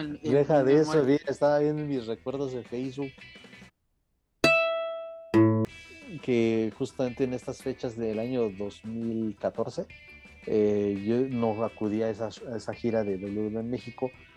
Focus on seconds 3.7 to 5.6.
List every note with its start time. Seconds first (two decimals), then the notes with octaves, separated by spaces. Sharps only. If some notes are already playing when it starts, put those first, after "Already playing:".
4.44 E5
5.34 A2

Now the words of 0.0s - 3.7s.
En, Deja de eso, estaba viendo mis recuerdos de Facebook